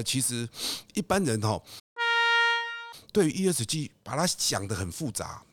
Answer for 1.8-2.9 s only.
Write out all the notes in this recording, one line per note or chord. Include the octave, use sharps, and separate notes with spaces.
A#4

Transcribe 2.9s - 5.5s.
对于 ESG 把它想得很复杂。